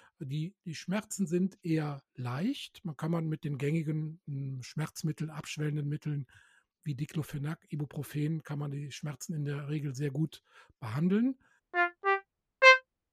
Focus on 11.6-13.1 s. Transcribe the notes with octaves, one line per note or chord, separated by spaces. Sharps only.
F4
G4
C5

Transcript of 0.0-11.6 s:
Die, die Schmerzen sind eher leicht. Man kann man mit den gängigen hm, Schmerzmitteln, abschwellenden Mitteln wie Diclofenac, Ibuprofen, kann man die Schmerzen in der Regel sehr gut behandeln.